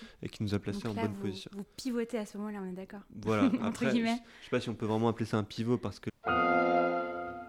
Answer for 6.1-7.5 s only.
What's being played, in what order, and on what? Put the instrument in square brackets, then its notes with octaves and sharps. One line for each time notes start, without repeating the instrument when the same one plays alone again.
[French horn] F2 [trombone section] B3 A4 [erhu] F5 [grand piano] F#5 D#6 F6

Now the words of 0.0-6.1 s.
et qui nous a placé en bonne position. Vous pivotez à ce moment-là, on est d'accord? Voilà. Après, je ne sais pas si on peut vraiment appeler ça un pivot parce que